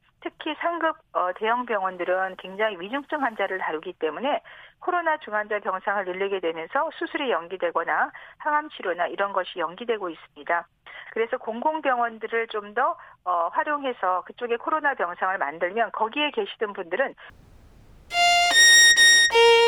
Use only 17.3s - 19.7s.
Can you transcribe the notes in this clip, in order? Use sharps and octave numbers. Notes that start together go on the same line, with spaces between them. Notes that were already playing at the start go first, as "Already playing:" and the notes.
F5
A#6
A#6
A#4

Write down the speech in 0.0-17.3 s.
특히 상급 어, 대형 병원들은 굉장히 위중증 환자를 다루기 때문에 코로나 중환자 병상을 늘리게 되면서 수술이 연기되거나 항암 치료나 이런 것이 연기되고 있습니다. 그래서 공공병원들을 좀더 어, 활용해서 그쪽에 코로나 병상을 만들면 거기에 계시던 분들은